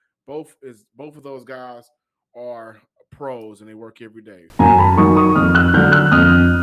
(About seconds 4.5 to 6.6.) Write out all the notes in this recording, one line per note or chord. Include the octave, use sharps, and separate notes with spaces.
F#2 G#5 A#5
A5 B5
D#3 F#3 C#6 D#6
C#6 D#6
F2 D#6 F6
E6 F#6
D3 F#3 F6 G6
E6 F#6
F2 D#6 F6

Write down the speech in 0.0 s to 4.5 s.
Both is both of those guys are pros and they work every day.